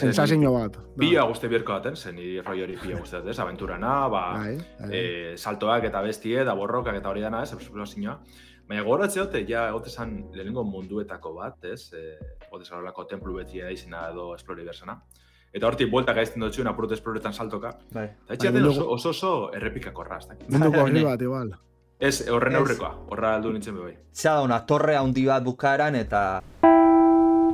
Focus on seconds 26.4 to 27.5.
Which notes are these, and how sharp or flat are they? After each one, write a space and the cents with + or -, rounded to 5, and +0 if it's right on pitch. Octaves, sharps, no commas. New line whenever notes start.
E4 +0 G5 +0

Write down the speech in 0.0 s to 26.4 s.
Sensazio bat. Pia no. guzti bierko baten, zen niri roi hori pia guzti ez? Aventurana, ba, bai, bai. Eh, saltoak eta bestie, da borrokak eta hori dana, ez? Explosinoa. Baina gogoratze dute, ja, egote zan lehenengo munduetako bat, ez? Eh, egote zan templu beti izena edo esplori bersana. Eta hortik buelta gaizten dutxu, apurut esploretan saltoka. Bai. Eta etxe bai, oso oso errepikako horra. Munduko horri bat, igual. Ez, horren aurrekoa, horra aldu nintzen bebai. Zea da, una torre handi bat bukaeran eta...